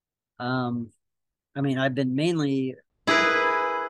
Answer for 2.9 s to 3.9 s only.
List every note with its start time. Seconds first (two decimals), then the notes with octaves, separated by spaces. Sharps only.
3.07 E4 G#4 A#4 B4